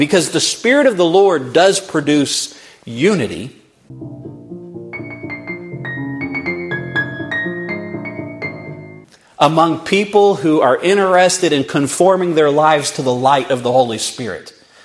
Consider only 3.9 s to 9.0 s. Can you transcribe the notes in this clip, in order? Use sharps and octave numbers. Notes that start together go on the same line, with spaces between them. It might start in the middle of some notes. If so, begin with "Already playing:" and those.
Already playing: C2
A#1
A#1
F3
A#2
C#7
A#1
C#7
A#1
C7
F3 C7
F1
A#6
C#3
F2 C#7
C#7
F3 C7
F1 G#6
A#1 G#6
A#1
A#6
F3
G#2 C7
A#1
C#7
A#1
G#1 C7
G#1